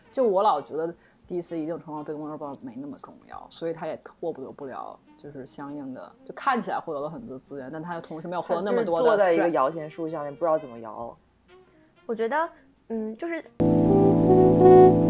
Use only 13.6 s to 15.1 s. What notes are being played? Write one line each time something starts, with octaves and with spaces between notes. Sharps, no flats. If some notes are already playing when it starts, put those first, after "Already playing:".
Already playing: A1 A2 E3 B3 D4
G4
F#4
F#4